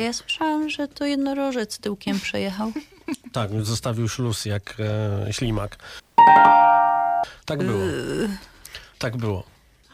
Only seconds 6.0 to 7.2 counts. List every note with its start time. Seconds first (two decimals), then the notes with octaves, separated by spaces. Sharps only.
6.18 A#5
6.27 G5
6.36 F5
6.45 D6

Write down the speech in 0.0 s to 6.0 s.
Ja słyszałam, że to jednorożec tyłkiem przejechał. Tak, zostawił śluz jak e, ślimak.